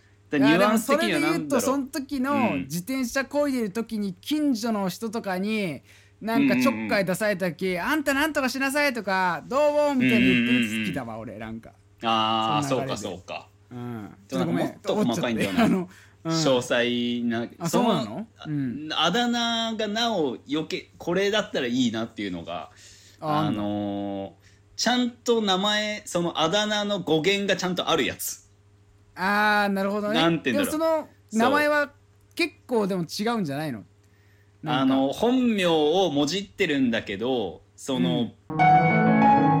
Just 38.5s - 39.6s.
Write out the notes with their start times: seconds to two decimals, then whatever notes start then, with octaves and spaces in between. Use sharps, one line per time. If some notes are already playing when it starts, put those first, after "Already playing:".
Already playing: D#3
38.59 E3 F#5
38.75 E3
38.90 A3
39.06 C#4
39.22 C#4 G#5
39.37 D#3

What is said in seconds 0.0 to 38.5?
う。ニュアンス的にはなんだろ言うとそうの時のうん。自転車こいでる時に近所の人とかになんかちょっかい出された時、あんたなんとかしなさいとかどうもみたいに言って好きだわ、俺なんか。ああそうかそうか。うん。でもなんかもっと細かいんだよな。うん。詳細な、あそうなの？うん。あだ名がなお余計これだったらいいなっていうのがああのーちゃんと名前そのあだ名の語源がちゃんとあるやつ。あーなるほどね。なんて言うんだろう。でもその名前は結構でも違うんじゃないの？あの本名をもじってるんだけどその、